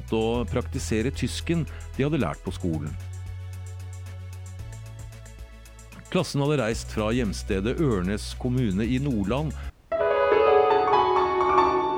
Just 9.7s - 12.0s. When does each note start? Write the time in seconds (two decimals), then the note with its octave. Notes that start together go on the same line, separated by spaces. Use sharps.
9.92 E5
10.00 G#4 B4 D5
10.11 C#5
10.16 B4
10.31 A4 C#5
10.46 D5 F#5
10.70 F#5 A5
10.87 C#6
10.93 F#4 G#5 B5
11.16 A5 C#6
11.41 C#6
11.49 D6
11.58 A5 C#6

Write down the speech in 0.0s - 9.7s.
å praktisere tysken de hadde lært på skolen. Klassen hadde reist fra hjemstedet Ørnes kommune i Nordland